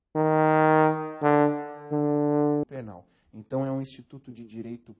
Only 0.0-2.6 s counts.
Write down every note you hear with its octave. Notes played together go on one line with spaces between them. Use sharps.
D#3
D3
D3